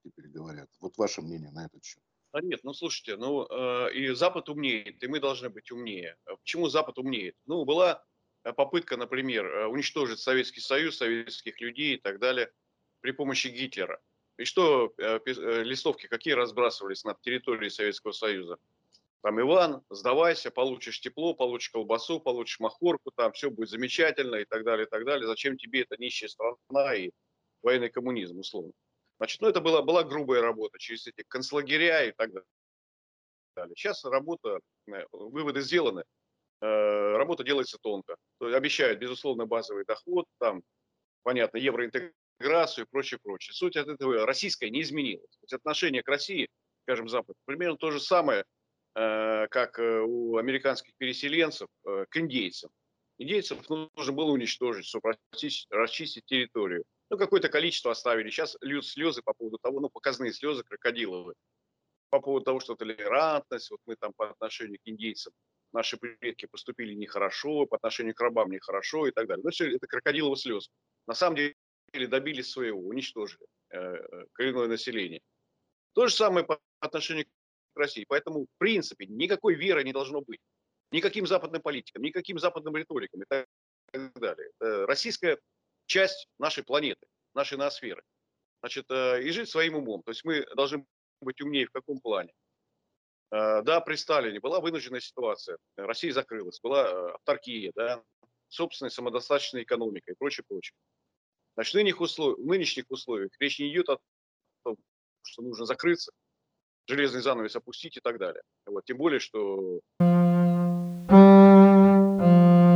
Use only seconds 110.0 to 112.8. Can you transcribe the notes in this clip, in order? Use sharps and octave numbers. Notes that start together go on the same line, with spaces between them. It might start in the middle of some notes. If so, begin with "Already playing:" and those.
Already playing: F3
G3
F3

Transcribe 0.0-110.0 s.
теперь говорят. Вот ваше мнение на этот счет. Да нет, ну слушайте, ну э, и Запад умнеет, и мы должны быть умнее. Почему Запад умнеет? Ну, была попытка, например, э, уничтожить Советский Союз, советских людей и так далее при помощи Гитлера. И что э, листовки какие разбрасывались на территории Советского Союза? там, Иван, сдавайся, получишь тепло, получишь колбасу, получишь махорку, там все будет замечательно и так далее, и так далее. Зачем тебе эта нищая страна и военный коммунизм, условно. Значит, ну это была, была грубая работа через эти концлагеря и так далее. Сейчас работа, э, выводы сделаны, э, работа делается тонко. То есть обещают, безусловно, базовый доход, там, понятно, евроинтеграцию и прочее, прочее. Суть от этого российская не изменилась. То есть отношение к России, скажем, Запад, примерно то же самое, э, как у американских переселенцев к индейцам. Индейцев нужно было уничтожить, чтобы расчистить территорию. Ну, какое-то количество оставили. Сейчас льют слезы по поводу того, ну, показные слезы крокодиловые. По поводу того, что толерантность, вот мы там по отношению к индейцам, наши предки поступили нехорошо, по отношению к рабам нехорошо и так далее. Ну, это крокодиловые слезы. На самом деле добились своего, уничтожили э, э, коренное население. То же самое по отношению к России. Поэтому, в принципе, никакой веры не должно быть. Никаким западным политикам, никаким западным риторикам и так далее. Российская часть нашей планеты, нашей ноосферы. Значит, э, и жить своим умом. То есть мы должны быть умнее в каком плане? Э, да, при Сталине была вынужденная ситуация. Россия закрылась, была э, авторкия, да, собственная самодостаточная экономика и прочее, прочее. Значит, в нынешних, условиях, в нынешних условиях речь не идет о том, что нужно закрыться, железный занавес опустить и так далее. Вот. Тем более, что